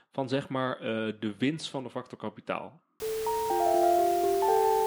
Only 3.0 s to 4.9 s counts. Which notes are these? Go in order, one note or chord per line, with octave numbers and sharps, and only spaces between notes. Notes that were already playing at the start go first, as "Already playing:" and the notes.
A4
A4 A#5
F4 G5
F5
E5
F4
F5
G4
G4
A5
A4 G5
A5